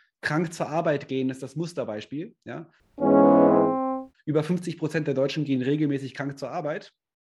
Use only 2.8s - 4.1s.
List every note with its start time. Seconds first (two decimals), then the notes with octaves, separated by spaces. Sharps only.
2.99 G#2 E3 G#3 B3 C#4
3.49 C4